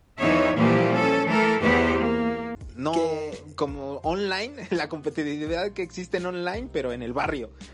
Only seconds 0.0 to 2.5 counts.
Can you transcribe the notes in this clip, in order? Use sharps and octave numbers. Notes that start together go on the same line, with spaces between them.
E2 E3 F3 D#4 C#5 E5
A#2 E3 F3 G3 A#3 G4
C#4 A4
E3 A3 A4 A#4
E2 E3 B3 G4 C5
A#3